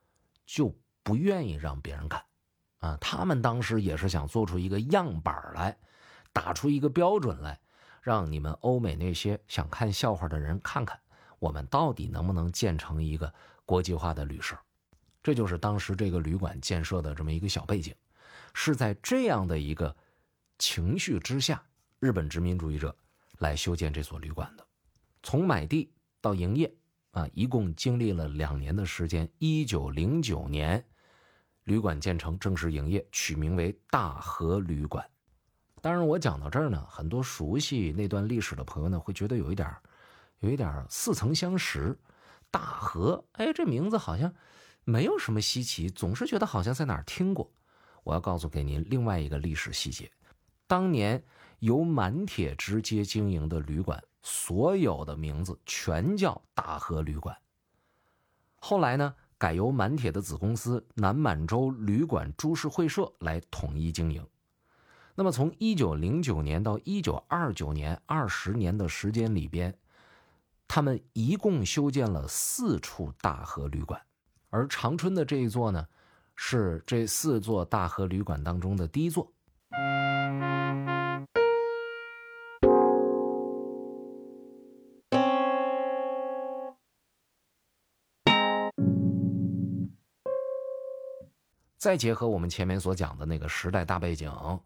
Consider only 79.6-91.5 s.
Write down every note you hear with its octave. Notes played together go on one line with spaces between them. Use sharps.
C#3 F5
F4
F4
A#4
B3 C#4 F#4 G#4 A#4 C5
C4 C#4
G#3 C4 A#5
G#2 B2 F3 F#3 G#3 C#4
C5 C#5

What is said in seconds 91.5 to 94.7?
再结合我们前面所讲的那个时代大背景，